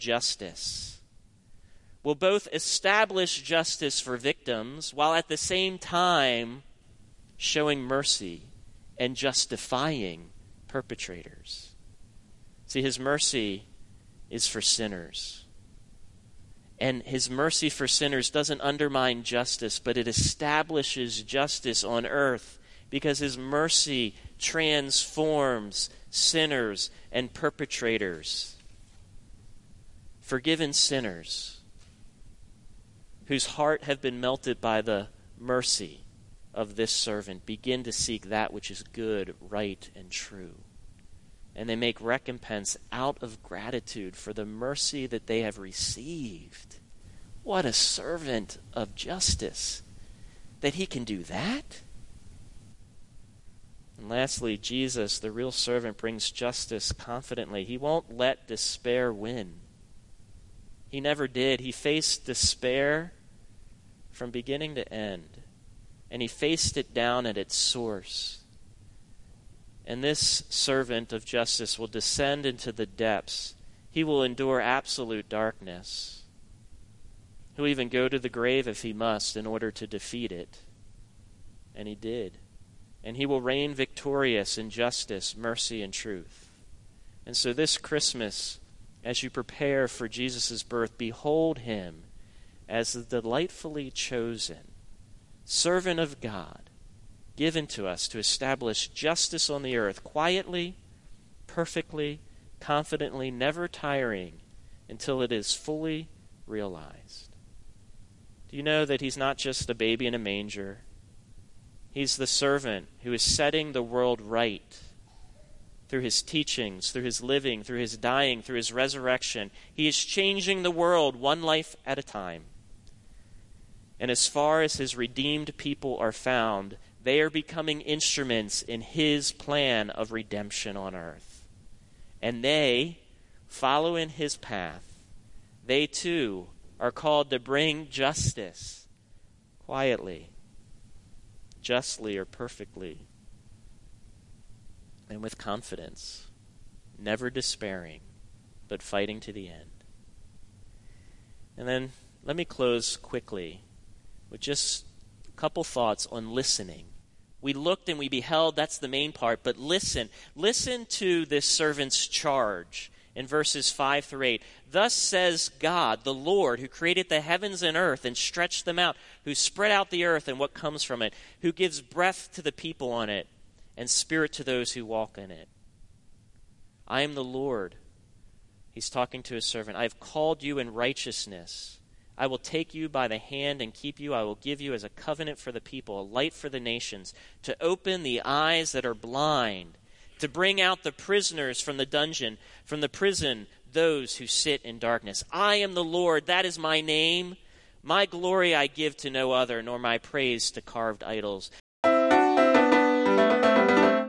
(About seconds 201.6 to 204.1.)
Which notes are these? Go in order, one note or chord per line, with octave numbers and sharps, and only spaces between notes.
C4 E4
D4 F#4
C4 E4
B3 D4
B3 D4
G3
A3
B3
A3 C4
G3 B3
G3 B3
D4
A3 C4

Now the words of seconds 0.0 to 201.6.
justice will both establish justice for victims while at the same time showing mercy and justifying perpetrators. See, his mercy is for sinners. And his mercy for sinners doesn't undermine justice, but it establishes justice on earth because his mercy transforms sinners and perpetrators. Forgiven sinners whose heart have been melted by the mercy of this servant begin to seek that which is good, right, and true. And they make recompense out of gratitude for the mercy that they have received. What a servant of justice that he can do that. And lastly, Jesus, the real servant, brings justice confidently. He won't let despair win. He never did. He faced despair from beginning to end and he faced it down at its source. And this servant of justice will descend into the depths. He will endure absolute darkness. He'll even go to the grave if he must in order to defeat it. And he did. And he will reign victorious in justice, mercy, and truth. And so this Christmas, as you prepare for Jesus' birth, behold him as the delightfully chosen servant of God, given to us to establish justice on the earth quietly, perfectly, confidently, never tiring until it is fully realized. Do you know that he's not just a baby in a manger? He's the servant who is setting the world right through his teachings, through his living, through his dying, through his resurrection. He is changing the world one life at a time. And as far as his redeemed people are found, they are becoming instruments in his plan of redemption on earth. And they follow in his path. They too are called to bring justice quietly, justly or perfectly, and with confidence, never despairing, but fighting to the end. And then let me close quickly with just a couple thoughts on listening. We looked and we beheld, that's the main part, but listen. Listen to this servant's charge in verses 5 through 8. Thus says God, the Lord, who created the heavens and earth and stretched them out, who spread out the earth and what comes from it, who gives breath to the people on it and spirit to those who walk in it. I am the Lord. He's talking to his servant. I have called you in righteousness. I will take you by the hand and keep you. I will give you as a covenant for the people, a light for the nations, to open the eyes that are blind to bring out the prisoners from the dungeon, from the prison, those who sit in darkness. I am the Lord, that is my name. My glory I give to no other, nor my praise to carved idols.